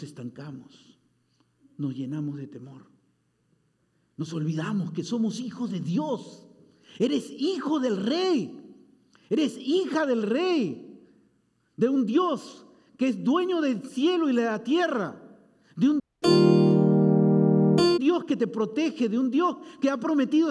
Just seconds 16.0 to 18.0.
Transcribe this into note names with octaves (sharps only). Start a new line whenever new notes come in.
D#3 G3 A#3 F4
F4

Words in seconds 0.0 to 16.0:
estancamos, nos llenamos de temor. Nos olvidamos que somos hijos de Dios. Eres hijo del rey. Eres hija del rey. De un Dios que es dueño del cielo y de la tierra de un